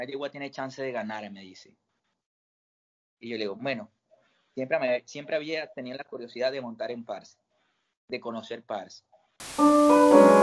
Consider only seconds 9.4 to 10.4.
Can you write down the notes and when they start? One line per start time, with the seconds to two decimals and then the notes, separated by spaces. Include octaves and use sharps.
9.58 D4
9.89 B4
10.11 F#3 G#3 C#4